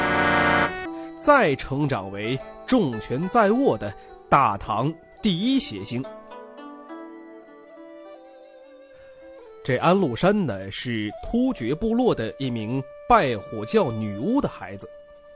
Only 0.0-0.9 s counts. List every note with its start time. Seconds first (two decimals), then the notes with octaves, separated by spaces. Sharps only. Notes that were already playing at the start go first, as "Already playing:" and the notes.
Already playing: F2 D3 F#3 A#3 D4
0.22 F#4